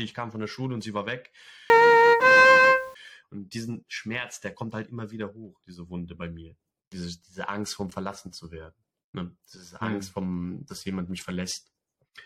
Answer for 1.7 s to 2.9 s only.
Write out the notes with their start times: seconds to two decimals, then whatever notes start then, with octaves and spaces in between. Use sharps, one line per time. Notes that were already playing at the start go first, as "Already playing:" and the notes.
Already playing: A#4
2.23 C5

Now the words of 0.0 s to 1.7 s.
Ich kam von der Schule und sie war weg.